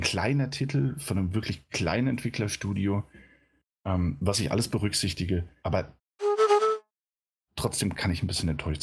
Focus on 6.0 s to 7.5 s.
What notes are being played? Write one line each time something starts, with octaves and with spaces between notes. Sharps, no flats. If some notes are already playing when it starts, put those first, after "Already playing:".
G#4
A4
G#4
A4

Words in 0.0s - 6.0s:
kleiner Titel von einem wirklich kleinen Entwicklerstudio, ähm, was ich alles berücksichtige. Aber